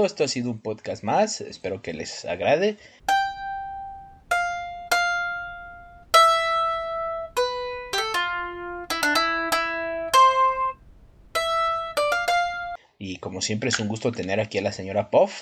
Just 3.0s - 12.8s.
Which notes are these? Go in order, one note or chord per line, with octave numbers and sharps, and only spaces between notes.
G5
F5
F5
E5
B4
G4
A4
F4
E4
D4
E4
E4
C5
E5
D5
F5
F5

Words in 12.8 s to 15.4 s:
Y como siempre es un gusto tener aquí a la señora Puff.